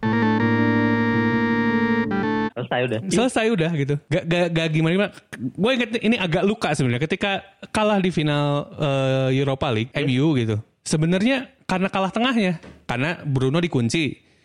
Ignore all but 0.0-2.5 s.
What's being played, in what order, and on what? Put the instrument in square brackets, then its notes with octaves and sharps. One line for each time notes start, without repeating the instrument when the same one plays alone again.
[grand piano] A2 [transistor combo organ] A3
[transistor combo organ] A#3
[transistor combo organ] A3 [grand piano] D4
[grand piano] A2 [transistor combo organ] A#3
[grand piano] D4
D4
D4
A2
A2
D3
A3
A3
D3
[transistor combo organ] G3
[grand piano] D3 [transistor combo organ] A3